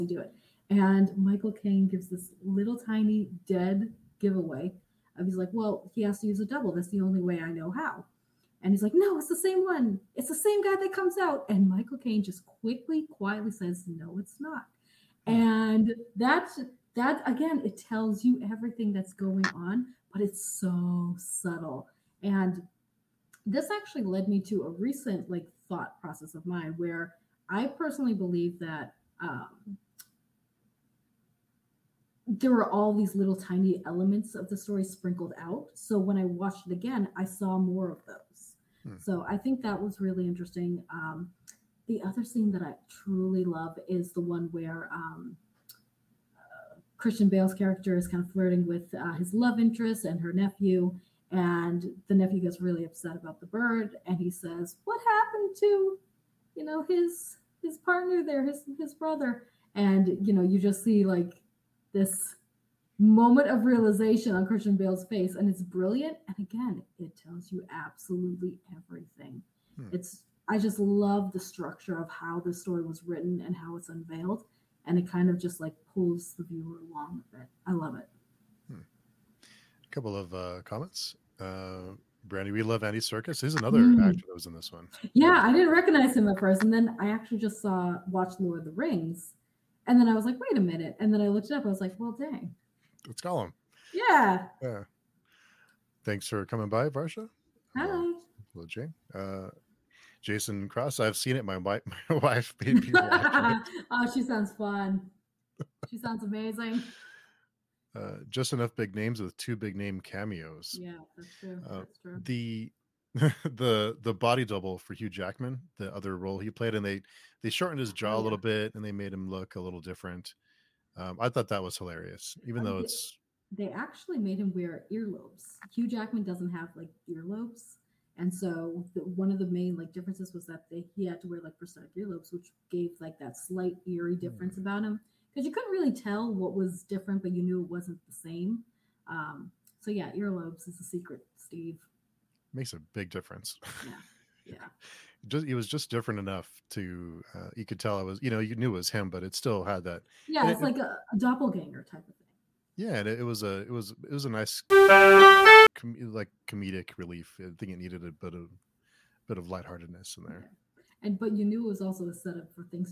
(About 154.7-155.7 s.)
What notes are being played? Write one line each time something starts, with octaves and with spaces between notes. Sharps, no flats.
G4
G3
G4
A4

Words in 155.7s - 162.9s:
com- like comedic relief. I think it needed a bit of bit of lightheartedness in there. Yeah. And but you knew it was also a setup for things